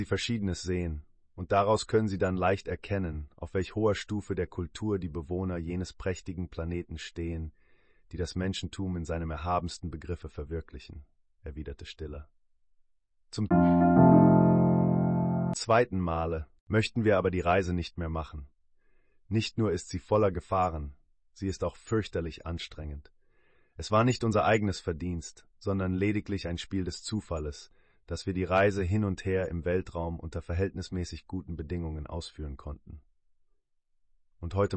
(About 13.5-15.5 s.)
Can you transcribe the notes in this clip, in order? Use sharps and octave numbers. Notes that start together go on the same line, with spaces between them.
F2 F4
F4
C3 F3 A3
D#4